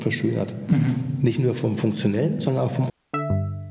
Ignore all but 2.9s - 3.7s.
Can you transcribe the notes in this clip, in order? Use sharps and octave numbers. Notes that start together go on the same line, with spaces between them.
D3 E5
G2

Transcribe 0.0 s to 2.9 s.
verschönert. Mhm. Nicht nur vom Funktionellen, sondern auch vom